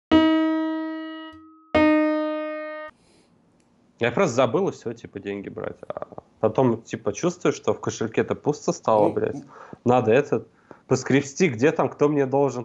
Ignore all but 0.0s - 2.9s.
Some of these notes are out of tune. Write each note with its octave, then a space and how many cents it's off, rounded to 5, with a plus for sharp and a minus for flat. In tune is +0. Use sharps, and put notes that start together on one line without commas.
D#4 +35
D#4 -25